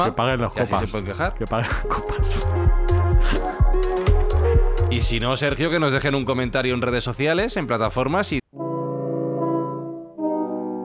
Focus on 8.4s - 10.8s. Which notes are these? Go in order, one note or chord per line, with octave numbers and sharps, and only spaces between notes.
C#3 E3 G3 E4
E4
B2 G3 D#4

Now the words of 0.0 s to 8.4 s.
Que paguen las y así copas. se pueden quejar. Que paguen las copas. Y si no, Sergio, que nos dejen un comentario en redes sociales, en plataformas, y